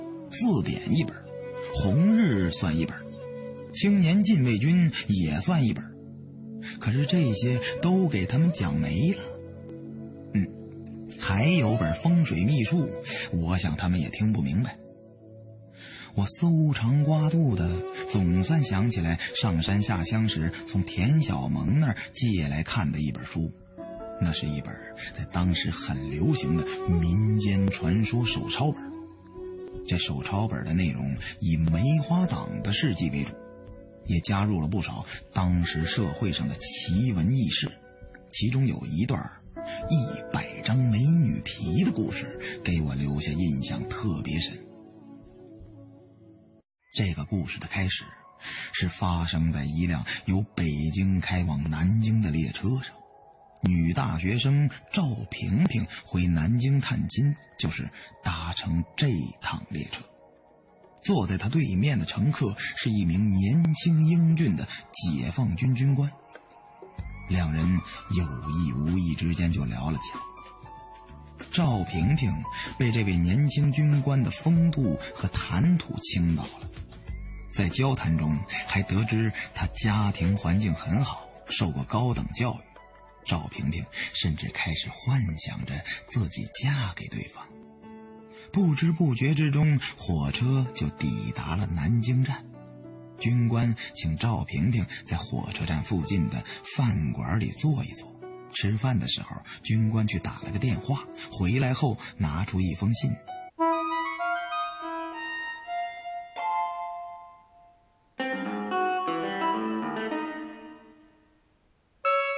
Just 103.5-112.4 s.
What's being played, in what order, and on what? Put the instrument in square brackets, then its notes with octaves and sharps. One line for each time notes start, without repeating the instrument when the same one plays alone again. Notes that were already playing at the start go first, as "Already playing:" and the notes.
[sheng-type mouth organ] E4
D#6
B5
C#6
F5
G6
D#6
[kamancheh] E4
A#5
F5
[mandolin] F5 A5 C6
[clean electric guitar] C4
G2
G#2
F#4
E3
G3
E4
A2
D#2
A3
D#4
[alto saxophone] C#5 [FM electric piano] E6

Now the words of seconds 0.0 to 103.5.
字典一本，红日算一本，青年禁卫军也算一本。可是这些都给他们讲没了。嗯，还有本风水秘术，我想他们也听不明白。我搜肠刮肚的，总算想起来上山下乡时从田小萌那儿借来看的一本书，那是一本在当时很流行的民间传说手抄本。这手抄本的内容以梅花党的事迹为主。也加入了不少当时社会上的奇闻异事，其中有一段一百张美女皮的故事，给我留下印象特别深。这个故事的开始是发生在一辆由北京开往南京的列车上，女大学生赵萍萍回南京探亲，就是搭乘这趟列车。坐在他对面的乘客是一名年轻英俊的解放军军官，两人有意无意之间就聊了起来。赵萍萍被这位年轻军官的风度和谈吐倾倒了，在交谈中还得知他家庭环境很好，受过高等教育。赵平平甚至开始幻想着自己嫁给对方。不知不觉之中，火车就抵达了南京站。军官请赵平平在火车站附近的饭馆里坐一坐，吃饭的时候，军官去打了个电话，回来后拿出一封信，